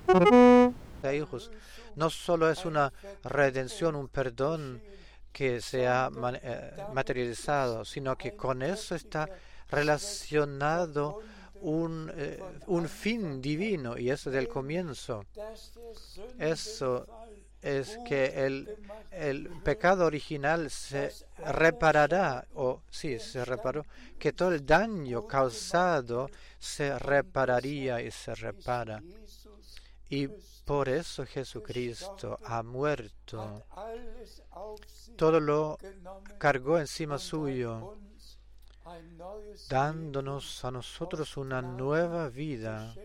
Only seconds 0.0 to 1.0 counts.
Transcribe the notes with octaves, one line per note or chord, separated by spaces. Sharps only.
F#4
F#3
F3
G#4
B3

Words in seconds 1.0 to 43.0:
e hijos. No solo es una redención, un perdón que se ha materializado, sino que con eso está relacionado un, un fin divino y eso del comienzo. Eso es que el, el, pecado original se reparará, o sí, se reparó, que todo el daño causado se repararía y se repara. Y por eso Jesucristo ha muerto. Todo lo cargó encima suyo, dándonos a nosotros una nueva vida